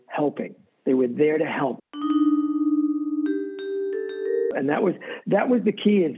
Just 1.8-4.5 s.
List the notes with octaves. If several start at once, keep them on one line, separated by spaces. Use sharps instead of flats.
D4
D#4
D4
G4
G4
A4
G4
A#4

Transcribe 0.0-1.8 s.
helping. They were there to help.